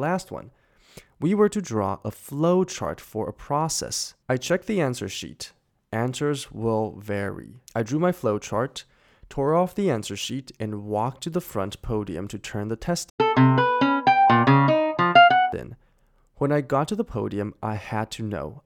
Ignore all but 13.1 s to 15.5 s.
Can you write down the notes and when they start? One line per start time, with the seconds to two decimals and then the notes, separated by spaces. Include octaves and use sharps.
13.20 A4
13.37 C3
13.58 B4
13.81 C#4
14.07 G5
14.30 A#2
14.47 C#3
14.68 D#4
14.99 F3
15.15 F5
15.30 F#5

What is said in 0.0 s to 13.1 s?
last one. We were to draw a flow chart for a process. I checked the answer sheet. Answers will vary. I drew my flow chart, tore off the answer sheet, and walked to the front podium to turn the test